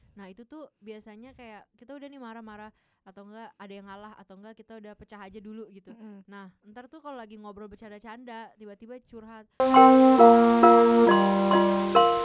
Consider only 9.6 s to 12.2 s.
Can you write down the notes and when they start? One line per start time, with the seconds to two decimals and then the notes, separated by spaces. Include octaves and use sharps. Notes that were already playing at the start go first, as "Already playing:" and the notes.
Already playing: C4
9.74 A#4 G5 C6
10.19 A#3 F4 A#4 F5
10.63 F4 A#4 F5
11.07 G3 F4 D#5 C6
11.51 F4 D#5 C6
11.95 A#4 F5 C6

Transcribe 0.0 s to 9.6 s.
nah itu tuh biasanya kayak kita udah nih marah-marah atau enggak ada yang ngalah atau enggak kita udah pecah aja dulu gitu Mm-mm. Nah, ntar tuh kalau lagi ngobrol bercanda-canda, tiba-tiba curhat.